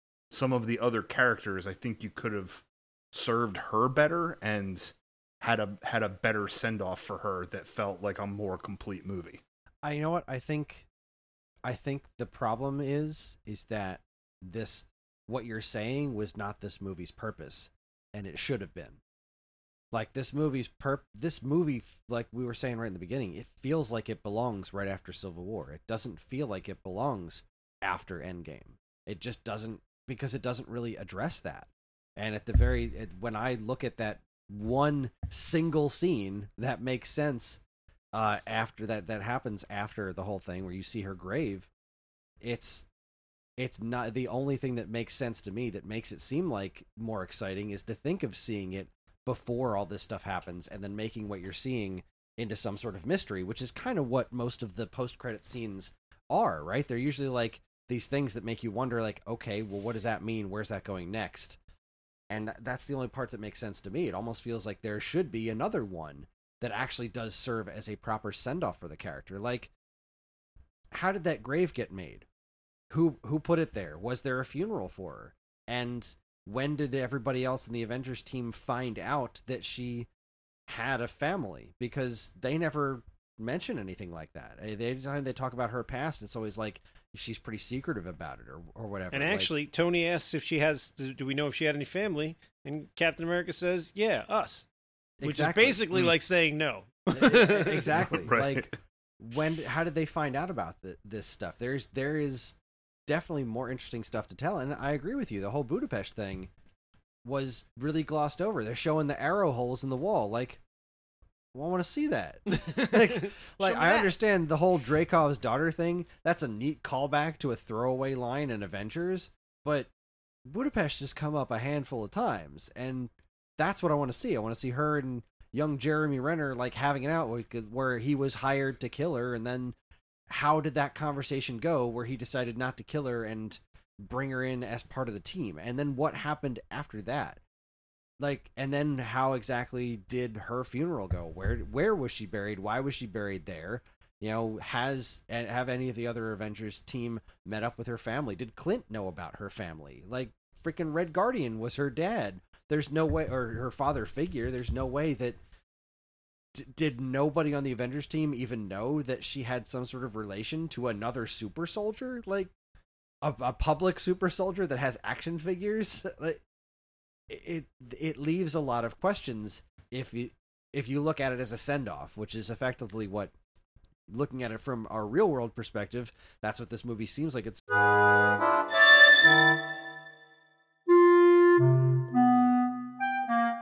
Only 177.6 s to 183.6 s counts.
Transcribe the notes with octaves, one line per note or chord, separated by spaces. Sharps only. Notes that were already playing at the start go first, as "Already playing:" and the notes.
G#2 G#4 B4
D4 E4 F4
C#5 D5 E5 A6
D#3 E4
F4
C3
B3
G5
A#3